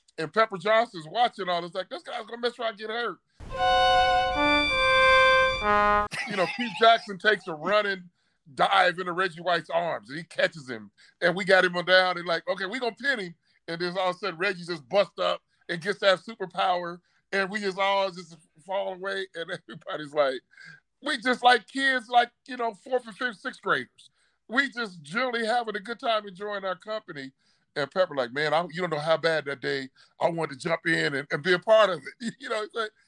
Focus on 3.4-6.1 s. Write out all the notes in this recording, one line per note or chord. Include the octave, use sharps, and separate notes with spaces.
C5 F#5
D4 D6
C5
G#3